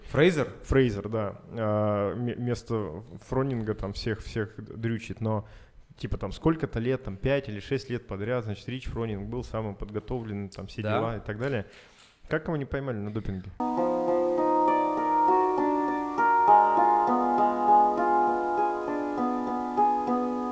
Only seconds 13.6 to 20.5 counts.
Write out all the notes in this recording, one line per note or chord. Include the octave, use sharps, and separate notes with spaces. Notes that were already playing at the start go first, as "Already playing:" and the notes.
Already playing: B3 D#4
F3
F3
D#4
D5
A#4
F#4
D4
D5
A#4
G#3
F4
B3
G#3
G#3
F4
B3
G#4
D4
B3
B3
G#4
B3